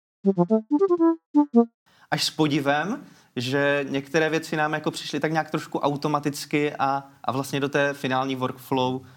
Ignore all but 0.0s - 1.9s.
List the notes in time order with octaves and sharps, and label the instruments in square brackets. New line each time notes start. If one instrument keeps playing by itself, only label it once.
[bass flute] G3
F3
A3
D4
G4
F4
E4
D4
A#3